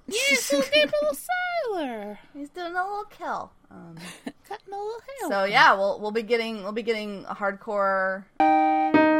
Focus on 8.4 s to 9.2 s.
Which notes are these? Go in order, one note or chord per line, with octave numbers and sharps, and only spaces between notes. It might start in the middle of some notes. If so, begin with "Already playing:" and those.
Already playing: D#4 G5
D#4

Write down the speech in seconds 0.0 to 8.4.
yeah, so good little Sylar. He's doing a little kill. Um, Cutting a little hair. so yeah, we'll we'll be getting we'll be getting a hardcore